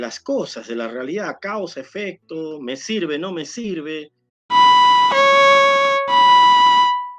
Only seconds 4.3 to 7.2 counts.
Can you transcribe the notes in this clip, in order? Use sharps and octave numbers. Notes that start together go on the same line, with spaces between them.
B5
C#5
B5